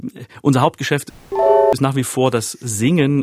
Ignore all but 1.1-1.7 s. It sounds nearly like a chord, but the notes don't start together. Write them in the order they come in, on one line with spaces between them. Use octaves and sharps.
G4 A5 E5 C#5 G#4